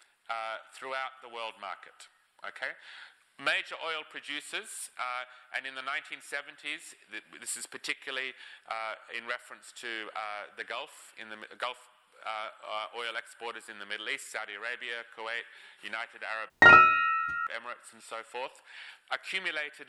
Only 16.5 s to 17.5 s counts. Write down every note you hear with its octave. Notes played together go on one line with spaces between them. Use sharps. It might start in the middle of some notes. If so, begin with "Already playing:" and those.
E6 F6 A#6 D#7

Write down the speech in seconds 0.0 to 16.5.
uh, throughout the world market. Okay, major oil producers, uh, and in the 1970s, this is particularly uh, in reference to uh, the Gulf, in the Gulf oil exporters in the Middle East, Saudi Arabia, Kuwait, United Arab